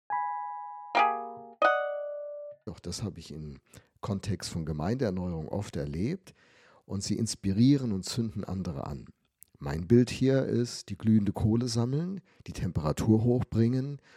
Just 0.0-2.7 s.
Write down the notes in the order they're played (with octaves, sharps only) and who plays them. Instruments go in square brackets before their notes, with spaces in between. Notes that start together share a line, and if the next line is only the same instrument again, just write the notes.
[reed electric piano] G#5 B5
[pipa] A#3 G4 G#4
[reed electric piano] D5 [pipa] D#5 F#5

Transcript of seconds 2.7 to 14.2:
Auch das habe ich im Kontext von Gemeindeerneuerung oft erlebt. Und sie inspirieren und zünden andere an. Mein Bild hier ist, die glühende Kohle sammeln, die Temperatur hochbringen